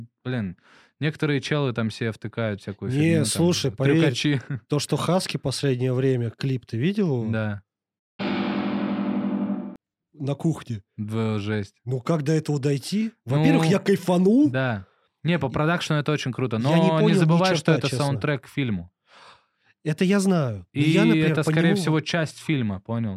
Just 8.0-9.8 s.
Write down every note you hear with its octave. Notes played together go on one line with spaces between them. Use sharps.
G3 G#3 B3 D4 E4 F4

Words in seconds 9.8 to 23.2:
на кухне? да, жесть. Ну, как до этого дойти? Во-первых, Ну, я кайфанул. Да. Не, по продакшну это очень круто. Но не не, понял забывай, что это честно. саундтрек к фильму. Это я знаю. И я, например, это, скорее нему- всего, часть фильма, понял?